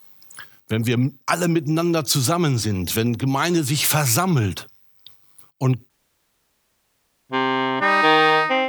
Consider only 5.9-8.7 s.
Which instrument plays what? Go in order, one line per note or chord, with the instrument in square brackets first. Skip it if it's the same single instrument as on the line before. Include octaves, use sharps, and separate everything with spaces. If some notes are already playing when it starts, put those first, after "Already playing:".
[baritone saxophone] C3
[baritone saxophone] G3 [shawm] D#4
[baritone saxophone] D#3
C4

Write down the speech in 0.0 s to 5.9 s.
wenn wir alle miteinander zusammen sind, wenn Gemeinde sich versammelt und